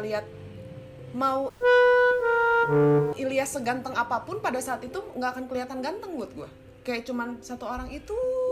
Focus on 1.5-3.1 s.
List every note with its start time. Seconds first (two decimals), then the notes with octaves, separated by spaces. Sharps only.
1.63 B4
2.21 A#4
2.66 D3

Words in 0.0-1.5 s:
lihat mau